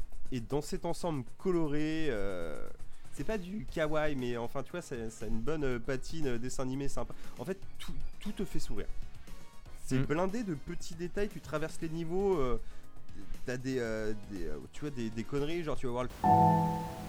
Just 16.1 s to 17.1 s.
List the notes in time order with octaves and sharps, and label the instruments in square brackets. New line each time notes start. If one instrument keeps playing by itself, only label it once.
[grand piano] G#2 E3 F#5 A5